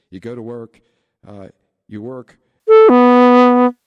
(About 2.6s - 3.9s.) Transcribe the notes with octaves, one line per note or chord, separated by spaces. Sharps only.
A4
B3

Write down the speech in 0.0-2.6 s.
You go to work, uh, you work,